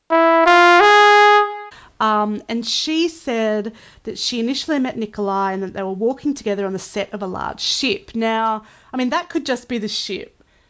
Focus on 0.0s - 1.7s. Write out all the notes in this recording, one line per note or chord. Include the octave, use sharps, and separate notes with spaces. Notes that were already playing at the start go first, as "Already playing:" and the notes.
E4
F4
G#4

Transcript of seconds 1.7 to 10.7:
um, and she said that she initially met Nikolaj and that they were walking together on the set of a large ship. Now, I mean, that could just be the ship